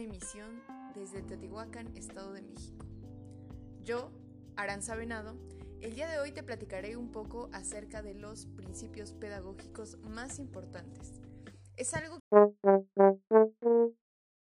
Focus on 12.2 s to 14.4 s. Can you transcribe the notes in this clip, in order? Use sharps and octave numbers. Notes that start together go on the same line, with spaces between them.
G#3
G3
G3
A3
A#3